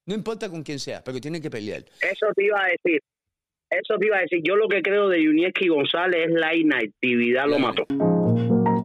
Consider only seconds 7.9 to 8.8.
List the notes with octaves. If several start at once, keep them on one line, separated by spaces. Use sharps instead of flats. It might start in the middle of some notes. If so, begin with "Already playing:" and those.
Already playing: C#3
F3 G#3 D#4
A#2
F#3 A#3
A#5